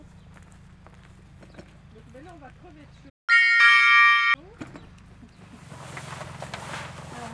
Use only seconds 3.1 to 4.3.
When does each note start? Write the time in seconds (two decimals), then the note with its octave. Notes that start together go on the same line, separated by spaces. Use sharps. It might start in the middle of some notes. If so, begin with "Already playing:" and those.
3.29 F6 A#6 C7 C#7 F7
3.60 D6 F6 G#6 C7 D7 G7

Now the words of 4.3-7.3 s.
chaud. Alors